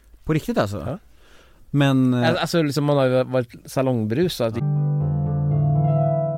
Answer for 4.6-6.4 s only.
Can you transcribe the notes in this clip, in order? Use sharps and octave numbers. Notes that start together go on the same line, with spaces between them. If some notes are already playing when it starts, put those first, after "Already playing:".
Already playing: D3 G3
B3
F2
D3
A2 F5
E3
E5 F5
B3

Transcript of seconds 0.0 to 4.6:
På riktigt alltså? Ja. Men, eh, Al- Alltså liksom man har ju varit salongberusad Ja.